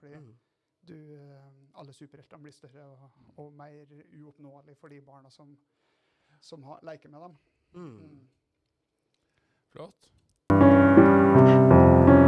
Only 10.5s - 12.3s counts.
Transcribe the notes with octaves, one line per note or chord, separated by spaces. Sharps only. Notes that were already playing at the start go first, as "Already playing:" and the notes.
Already playing: G2 E3
C#4
G3
C3
F2
C#4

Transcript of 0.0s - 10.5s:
Fordi Mm. du, eh, alle superheltene blir større og, og mer uoppnåelige for de barna som, som har, leker med dem. Mm. Flott.